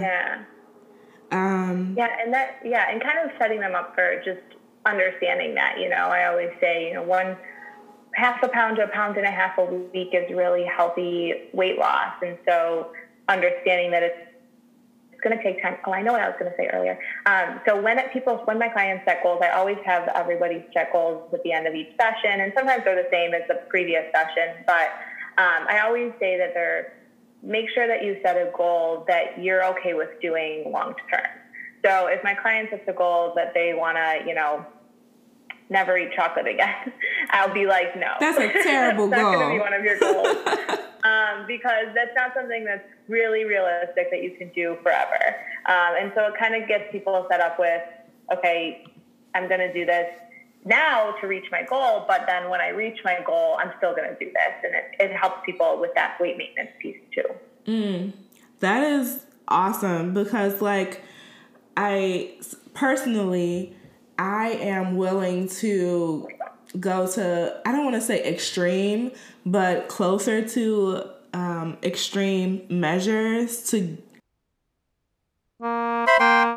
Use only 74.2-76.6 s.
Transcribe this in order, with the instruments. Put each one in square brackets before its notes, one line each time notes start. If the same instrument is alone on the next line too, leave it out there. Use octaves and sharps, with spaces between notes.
[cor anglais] A#3
[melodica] C5 B5 C6 [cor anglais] E5
[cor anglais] A#3 [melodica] G5 C6